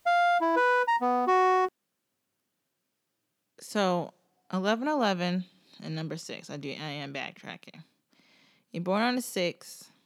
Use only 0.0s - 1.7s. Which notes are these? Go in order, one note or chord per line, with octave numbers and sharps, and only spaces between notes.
F5
E4
B4
A#5
B3
F#4